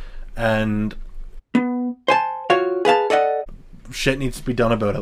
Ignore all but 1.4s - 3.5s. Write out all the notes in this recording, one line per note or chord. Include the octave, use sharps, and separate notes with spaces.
B3
C5 G#5 A5
F4 F#4 C#5 F5
G#4 B4 F5 A5
A4 D5 D#5 F#5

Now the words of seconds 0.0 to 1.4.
and